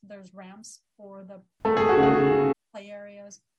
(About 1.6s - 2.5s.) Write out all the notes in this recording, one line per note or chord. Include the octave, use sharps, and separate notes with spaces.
A3 A4
A3 G#4
F#4
C#3
G#4
C#3
C#3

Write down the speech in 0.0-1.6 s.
There's ramps for the